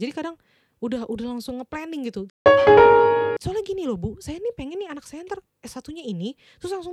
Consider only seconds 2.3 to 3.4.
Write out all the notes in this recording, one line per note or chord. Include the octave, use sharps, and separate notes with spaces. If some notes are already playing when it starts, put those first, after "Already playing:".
C#5
G#4
A#4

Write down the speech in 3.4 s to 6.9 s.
Soalnya gini loh Bu, saya nih pengen nih anak saya ntar S1-nya ini, terus langsung